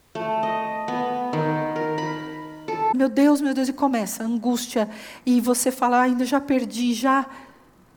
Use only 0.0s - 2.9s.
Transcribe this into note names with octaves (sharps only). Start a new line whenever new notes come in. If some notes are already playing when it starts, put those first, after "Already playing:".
A3
D#5
B3
D#3
A#4
B5
A4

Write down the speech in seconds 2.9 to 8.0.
Meu Deus, meu Deus, e começa a angústia. E você fala, ah, ainda já perdi, já.